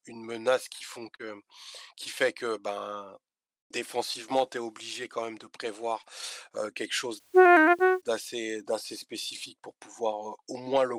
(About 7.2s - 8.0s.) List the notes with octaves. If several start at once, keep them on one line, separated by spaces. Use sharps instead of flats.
F#4
F4
D#4
F4
F#4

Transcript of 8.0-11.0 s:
d'assez, d'assez spécifique pour pouvoir au moins le